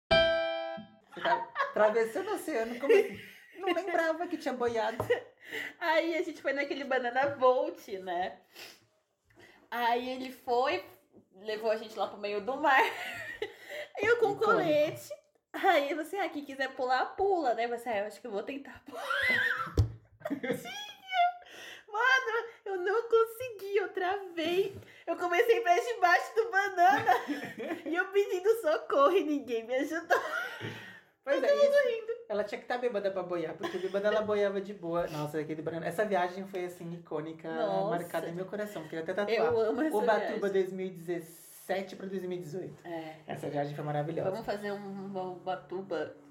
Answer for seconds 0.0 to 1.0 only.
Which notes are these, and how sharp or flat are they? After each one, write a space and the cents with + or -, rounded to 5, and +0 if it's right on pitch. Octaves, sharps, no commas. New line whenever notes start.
E4 +0 G5 +10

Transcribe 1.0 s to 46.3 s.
Você tava atravessando o oceano, como assim? Não lembrava que tinha boiado. Aí a gente foi naquele Banana Bolt, né? Aí ele foi, levou a gente lá pro meio do mar. Eu com Icônico. colete. Aí você, ah, quem quiser pular, pula, né? Você, ah, eu acho que eu vou tentar pular. Mano, eu não consegui, eu travei. Eu comecei pra debaixo do banana. e eu pedindo socorro e ninguém me ajudou. Pois é, isso. Ela tinha que estar bêbada pra boiar, porque bêbada ela boiava de boa. Nossa, aquele banana. Essa viagem foi assim, icônica, Nossa. marcada em meu coração. Queria até tatuar. Eu amo essa Ubatuba viagem. 2017 pra 2018. É. Essa viagem foi maravilhosa. Vamos fazer um- uma Ubatuba.